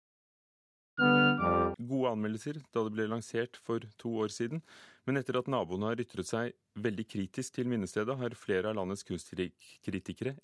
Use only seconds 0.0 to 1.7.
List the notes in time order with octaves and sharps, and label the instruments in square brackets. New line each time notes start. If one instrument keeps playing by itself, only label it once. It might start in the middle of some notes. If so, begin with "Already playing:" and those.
[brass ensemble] D3 G3 B3 [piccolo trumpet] F6
[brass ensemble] F2 G3 [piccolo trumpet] D6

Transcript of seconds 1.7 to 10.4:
gode anmeldelser da det ble lansert for to år siden, men etter at naboene har ytret seg veldig kritisk til minnestedet, har flere av landets kunstkritikere